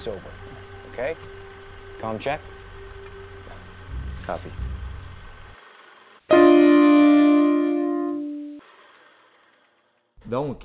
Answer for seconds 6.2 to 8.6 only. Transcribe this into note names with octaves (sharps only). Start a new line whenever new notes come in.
D4 F4 D#5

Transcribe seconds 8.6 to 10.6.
Donc,